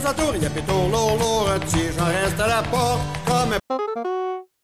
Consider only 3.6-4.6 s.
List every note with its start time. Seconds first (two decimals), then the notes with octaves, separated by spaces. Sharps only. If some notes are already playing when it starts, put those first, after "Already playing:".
3.70 C4
3.79 G#4
3.87 A4
3.96 A#3
4.04 F#4